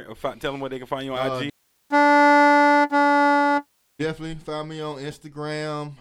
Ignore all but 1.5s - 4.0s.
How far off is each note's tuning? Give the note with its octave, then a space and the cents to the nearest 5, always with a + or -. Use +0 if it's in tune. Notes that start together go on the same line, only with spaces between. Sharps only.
D4 -20
D4 -40